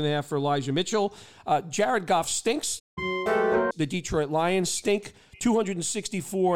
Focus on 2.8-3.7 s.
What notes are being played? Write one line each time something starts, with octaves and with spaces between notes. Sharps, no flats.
F#3 C6
G#3 A3 G4 A4 B4 E5
A#3 F#4 A#4 C#5 C6 G6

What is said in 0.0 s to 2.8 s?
and a half for Elijah Mitchell. Uh, Jared Goff stinks.